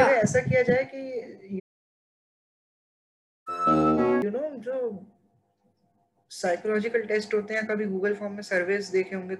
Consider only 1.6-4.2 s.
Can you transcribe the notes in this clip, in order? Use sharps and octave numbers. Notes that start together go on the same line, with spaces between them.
F2 E6
D#2
B2 C#4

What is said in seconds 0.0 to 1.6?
जगह हाँ. ऐसा किया जाए कि